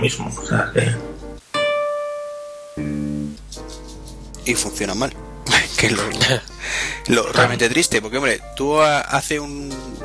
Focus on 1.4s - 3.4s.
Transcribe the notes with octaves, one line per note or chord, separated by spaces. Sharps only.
D5
D2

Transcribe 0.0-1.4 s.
mismo.